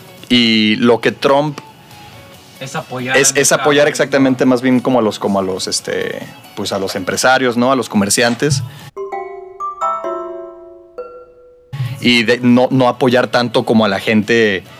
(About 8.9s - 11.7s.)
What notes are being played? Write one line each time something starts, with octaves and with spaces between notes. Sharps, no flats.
G4 C6
F#4 F5 G5
D6
E5 G5 A#5 B5 C#6 E6
F4 F#4 C#5 E5 C6
B4